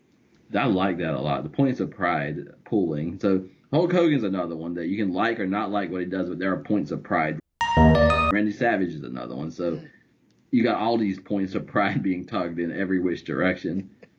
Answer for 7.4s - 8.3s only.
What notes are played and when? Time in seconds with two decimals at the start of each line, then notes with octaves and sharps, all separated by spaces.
7.61 A#5
7.77 D#2
7.95 D5
8.10 D#6